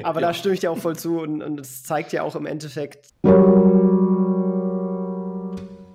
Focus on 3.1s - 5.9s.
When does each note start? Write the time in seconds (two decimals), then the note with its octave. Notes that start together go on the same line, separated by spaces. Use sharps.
3.24 F#3 G3 A#4 C#5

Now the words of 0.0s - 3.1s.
Aber ja. da stimme ich dir auch voll zu und, und es zeigt ja auch im Endeffekt,